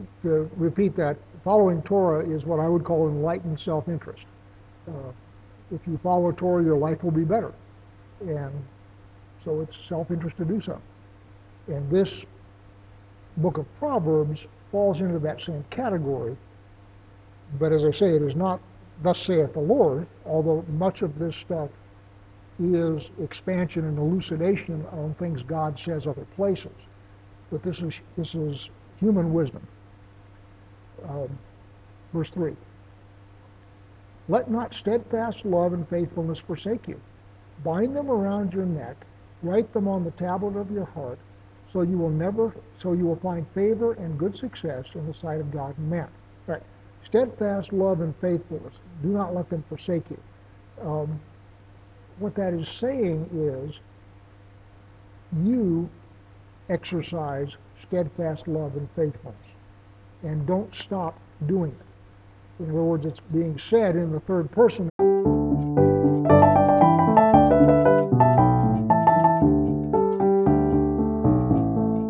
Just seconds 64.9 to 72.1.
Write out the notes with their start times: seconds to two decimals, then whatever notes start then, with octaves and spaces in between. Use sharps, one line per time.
64.99 G3 G4
65.25 D2 A4
65.51 D3
65.77 G1 G4 B4
66.03 D3
66.25 E5
66.29 G1 A4 D5
66.42 E5 A5
66.56 G2 D5 G5
66.68 D5 G5
66.81 E3 G5 B5
66.99 G5 B5
67.07 A3
67.17 E5 A5
67.33 D2 D5 G5
67.51 B4 E5
67.60 D3
67.68 B4 E5
67.85 G3 B4 E5
68.12 B2
68.20 E5 A5
68.38 B1 G5 B5
68.63 A2
68.89 E3 E5 A5
69.07 E5 A5
69.16 E3
69.24 E5 A5
69.41 D2 G4
69.68 D2
69.93 G3 A4
70.20 G3 G4
70.46 D2 G4
70.72 D2
70.98 A3
71.24 B1
71.50 A1
71.76 A3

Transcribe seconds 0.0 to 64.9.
to repeat that, following Torah is what I would call enlightened self-interest. Uh, if you follow Torah, your life will be better. And so it's self-interest to do so. And this book of Proverbs falls into that same category. But as I say, it is not thus saith the Lord, although much of this stuff is expansion and elucidation on things God says other places. But this is, this is human wisdom. Um, verse 3. Let not steadfast love and faithfulness forsake you. Bind them around your neck Write them on the tablet of your heart, so you will never, so you will find favor and good success in the sight of God and man. Right. Steadfast love and faithfulness. Do not let them forsake you. Um, what that is saying is, you exercise steadfast love and faithfulness, and don't stop doing it. In other words, it's being said in the third person,